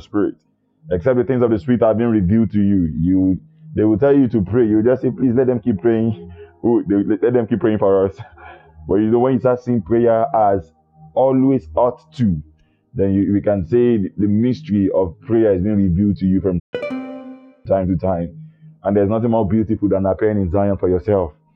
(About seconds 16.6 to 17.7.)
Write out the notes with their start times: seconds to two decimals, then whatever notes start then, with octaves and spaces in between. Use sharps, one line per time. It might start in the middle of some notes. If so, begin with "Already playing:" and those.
16.75 B4
16.82 D5
16.90 C4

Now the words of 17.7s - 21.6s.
time to time. And there's nothing more beautiful than appearing in Zion for yourself.